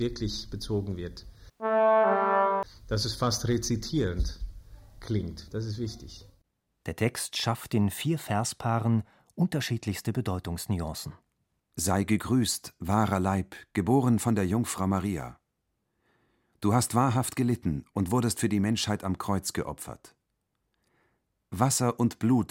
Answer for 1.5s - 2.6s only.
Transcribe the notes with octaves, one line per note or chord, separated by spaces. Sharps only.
A3
G3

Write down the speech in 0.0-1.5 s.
wirklich bezogen wird.